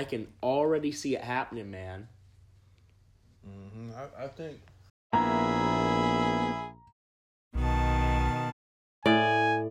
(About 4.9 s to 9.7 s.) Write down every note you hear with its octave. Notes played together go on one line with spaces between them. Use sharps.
A#1 A#3 B3 E4 G#4 E5 A#5 B5
B1 B2 D#3 A5
A2 D5 G#5